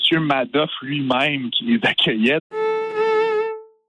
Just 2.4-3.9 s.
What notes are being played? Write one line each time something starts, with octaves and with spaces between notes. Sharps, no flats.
A4
A4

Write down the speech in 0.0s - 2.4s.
Madoff lui-même qui les accueillait.